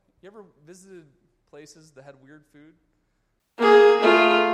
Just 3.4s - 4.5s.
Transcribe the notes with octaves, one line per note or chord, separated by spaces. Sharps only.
A#3 G#4
A3 F4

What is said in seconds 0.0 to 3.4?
You ever visited places that had weird food?